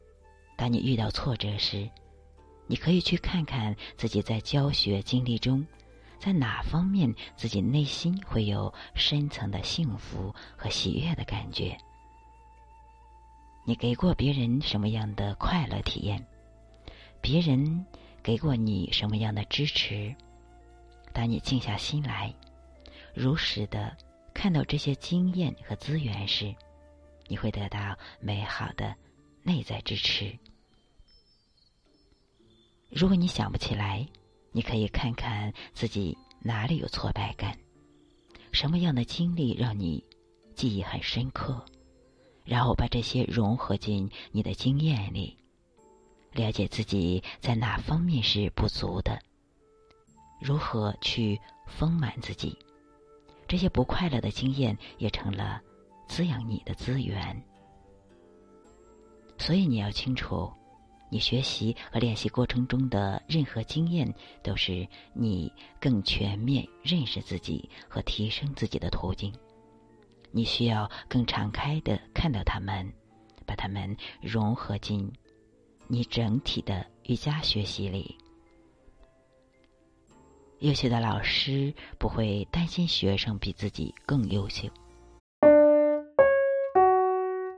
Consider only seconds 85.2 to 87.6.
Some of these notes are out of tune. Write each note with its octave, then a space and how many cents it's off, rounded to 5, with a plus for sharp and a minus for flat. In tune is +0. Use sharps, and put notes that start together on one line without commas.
D4 +20
C#5 -25
F#4 +15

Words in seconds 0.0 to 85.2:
当你遇到挫折时，你可以去看看自己在教学经历中，在哪方面自己内心会有深层的幸福和喜悦的感觉。你给过别人什么样的快乐体验？别人给过你什么样的支持？当你静下心来，如实的看到这些经验和资源时，你会得到美好的内在支持。如果你想不起来，你可以看看自己哪里有挫败感，什么样的经历让你记忆很深刻，然后把这些融合进你的经验里，了解自己在哪方面是不足的，如何去丰满自己。这些不快乐的经验也成了滋养你的资源，所以你要清楚。你学习和练习过程中的任何经验，都是你更全面认识自己和提升自己的途径。你需要更敞开的看到他们，把他们融合进你整体的瑜伽学习里。优秀的老师不会担心学生比自己更优秀，